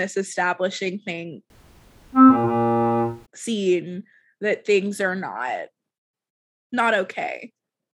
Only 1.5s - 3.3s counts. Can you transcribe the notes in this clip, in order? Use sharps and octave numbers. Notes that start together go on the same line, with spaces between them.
C4
A#2
A#2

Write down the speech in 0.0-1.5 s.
this establishing thing